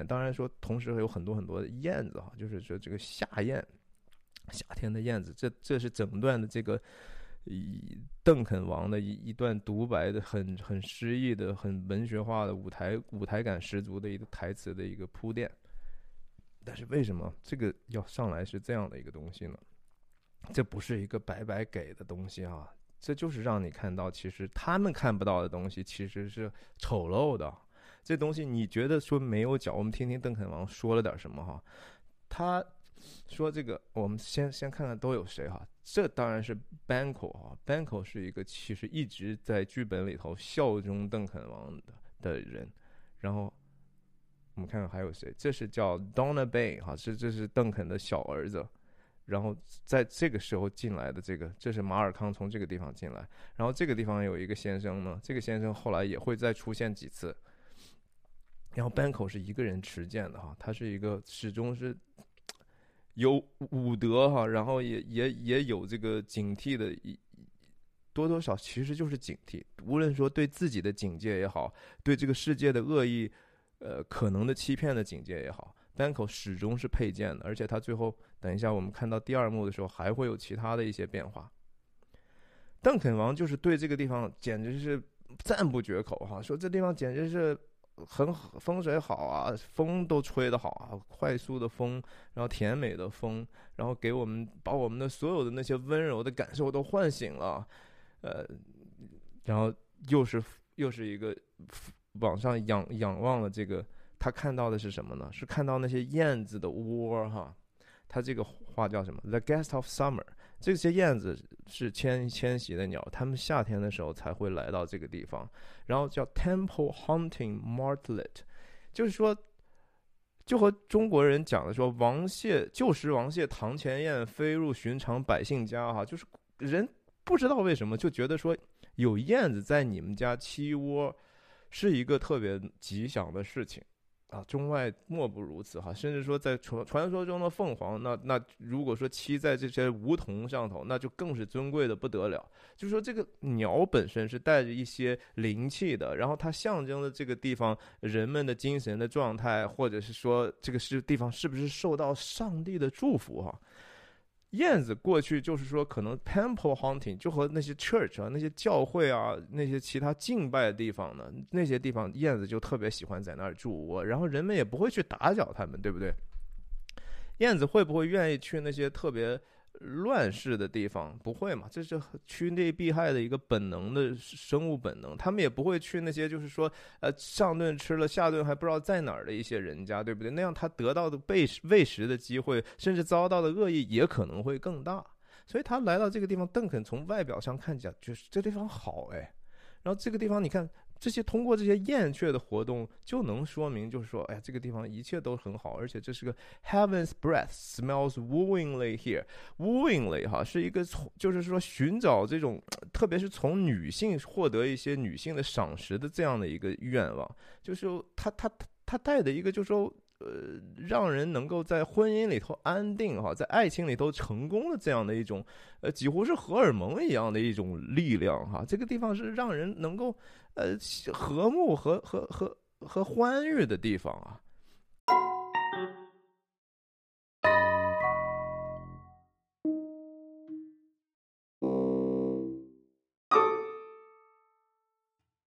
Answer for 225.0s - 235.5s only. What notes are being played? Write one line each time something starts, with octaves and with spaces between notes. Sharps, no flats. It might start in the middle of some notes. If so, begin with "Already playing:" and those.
F#4 F#5 B5
A#5
F#3 G4
F#2 D#5 B5 C6 A6 A#6
F1 F#5 C#6 B6
D#4
C2
A4 D6 D#6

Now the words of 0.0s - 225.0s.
当然说，同时还有很多很多的燕子哈，就是说这个夏燕，夏天的燕子，这这是整段的这个。以邓肯王的一一段独白的很很诗意的很文学化的舞台舞台感十足的一个台词的一个铺垫，但是为什么这个要上来是这样的一个东西呢？这不是一个白白给的东西啊，这就是让你看到其实他们看不到的东西其实是丑陋的。这东西你觉得说没有脚？我们听听邓肯王说了点什么哈，他。说这个，我们先先看看都有谁哈。这当然是 Banco 哈，Banco 是一个其实一直在剧本里头效忠邓肯王的的人。然后 我们看看还有谁，这是叫 Donna Bay 哈，这这是邓肯的小儿子。然后在这个时候进来的这个，这是马尔康从这个地方进来。然后这个地方有一个先生呢，这个先生后来也会再出现几次。然后 Banco 是一个人持剑的哈，他是一个始终是。有武德哈，然后也也也有这个警惕的多多少其实就是警惕，无论说对自己的警戒也好，对这个世界的恶意，呃，可能的欺骗的警戒也好，单口始终是配件的，而且他最后，等一下我们看到第二幕的时候，还会有其他的一些变化。邓肯王就是对这个地方简直是赞不绝口哈，说这地方简直是。很风水好啊，风都吹得好啊，快速的风，然后甜美的风，然后给我们把我们的所有的那些温柔的感受都唤醒了，呃，然后又是又是一个往上仰仰望了这个，他看到的是什么呢？是看到那些燕子的窝哈。它这个话叫什么？The guest of summer。这些燕子是迁迁徙的鸟，它们夏天的时候才会来到这个地方。然后叫 temple hunting martlet，就是说，就和中国人讲的说，王谢旧时王谢堂前燕，飞入寻常百姓家。哈，就是人不知道为什么就觉得说有燕子在你们家栖窝是一个特别吉祥的事情。啊，中外莫不如此哈，甚至说在传传说中的凤凰，那那如果说栖在这些梧桐上头，那就更是尊贵的不得了。就说，这个鸟本身是带着一些灵气的，然后它象征的这个地方人们的精神的状态，或者是说这个是地方是不是受到上帝的祝福哈。燕子过去就是说，可能 temple hunting 就和那些 church 啊、那些教会啊、那些其他敬拜的地方呢，那些地方燕子就特别喜欢在那儿住窝，然后人们也不会去打搅他们，对不对？燕子会不会愿意去那些特别？乱世的地方不会嘛？这是趋利避害的一个本能的生物本能。他们也不会去那些就是说，呃，上顿吃了下顿还不知道在哪儿的一些人家，对不对？那样他得到的被喂食的机会，甚至遭到的恶意也可能会更大。所以他来到这个地方，邓肯从外表上看起来就是这地方好哎。然后这个地方你看。这些通过这些燕雀的活动就能说明，就是说，哎呀，这个地方一切都很好，而且这是个 Heaven's breath smells wooingly here。wooingly 哈是一个从，就是说寻找这种，特别是从女性获得一些女性的赏识的这样的一个愿望，就是他他他他带的一个，就是说。呃，让人能够在婚姻里头安定哈，在爱情里头成功的这样的一种，呃，几乎是荷尔蒙一样的一种力量哈。这个地方是让人能够呃和睦和和和和欢愉的地方啊。